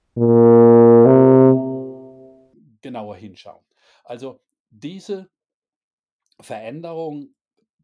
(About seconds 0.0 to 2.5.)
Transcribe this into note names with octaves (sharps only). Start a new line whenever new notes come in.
A#2
C3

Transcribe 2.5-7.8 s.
genauer hinschauen. Also diese Veränderung,